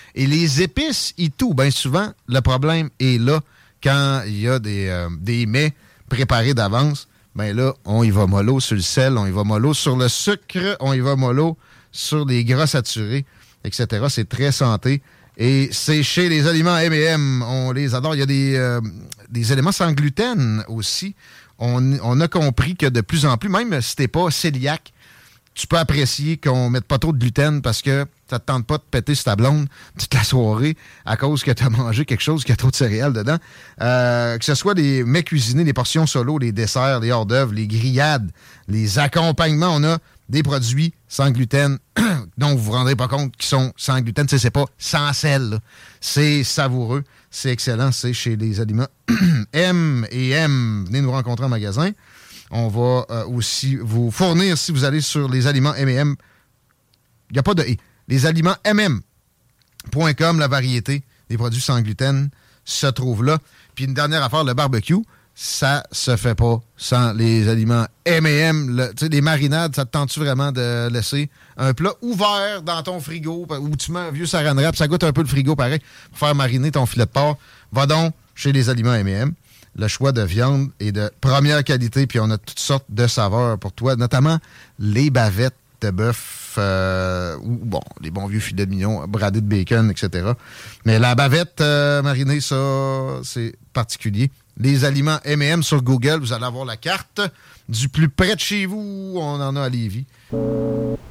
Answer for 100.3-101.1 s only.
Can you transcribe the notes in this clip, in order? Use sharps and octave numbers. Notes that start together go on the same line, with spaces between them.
B2 A3 C#4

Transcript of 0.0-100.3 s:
Et les épices et tout, bien souvent, le problème est là quand il y a des, euh, des mets préparés d'avance, ben là, on y va mollo sur le sel, on y va mollo sur le sucre, on y va mollo sur les gras saturés, etc. C'est très santé. Et c'est chez les aliments M&M, on les adore. Il y a des, euh, des éléments sans gluten aussi. On, on, a compris que de plus en plus, même si t'es pas cœliaque, tu peux apprécier qu'on mette pas trop de gluten parce que ça te tente pas de péter sur ta blonde toute la soirée à cause que tu as mangé quelque chose qui a trop de céréales dedans. Euh, que ce soit les mets cuisinés, les portions solo, les desserts, les hors d'œuvre, les grillades, les accompagnements, on a des produits sans gluten dont vous vous rendrez pas compte qui sont sans gluten. C'est pas sans sel. C'est savoureux. C'est excellent. C'est chez les aliments M et M. Venez nous rencontrer en magasin. On va euh, aussi vous fournir, si vous allez sur les aliments M&M, il n'y a pas de Les aliments MM.com, la variété des produits sans gluten se trouve là. Puis une dernière affaire, le barbecue, ça se fait pas sans les aliments M&M. Tu les marinades, ça te tente-tu vraiment de laisser un plat ouvert dans ton frigo où tu mets un vieux saran wrap, ça goûte un peu le frigo pareil, pour faire mariner ton filet de porc. Va donc chez les aliments M&M le choix de viande est de première qualité, puis on a toutes sortes de saveurs pour toi, notamment les bavettes de bœuf, euh, ou bon, les bons vieux filets de mignon, bradés de bacon, etc. Mais la bavette euh, marinée, ça, c'est particulier. Les aliments M&M sur Google, vous allez avoir la carte du plus près de chez vous. On en a à Lévis.